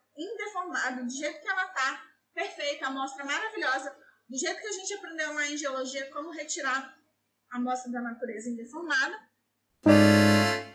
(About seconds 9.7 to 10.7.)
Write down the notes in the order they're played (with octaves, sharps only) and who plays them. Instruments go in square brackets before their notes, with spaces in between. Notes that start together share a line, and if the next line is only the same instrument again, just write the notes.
[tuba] G#2 [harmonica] A3 C#4 F4 [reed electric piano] D#4 D5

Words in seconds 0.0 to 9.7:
indeformado, do jeito que ela tá, perfeita, amostra maravilhosa, do jeito que a gente aprendeu lá em geologia como retirar a amostra da natureza indeformada,